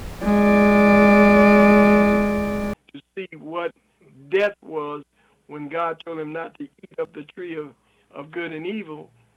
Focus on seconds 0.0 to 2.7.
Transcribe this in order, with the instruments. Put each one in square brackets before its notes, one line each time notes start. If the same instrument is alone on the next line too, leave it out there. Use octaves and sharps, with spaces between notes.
[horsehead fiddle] G#3 D5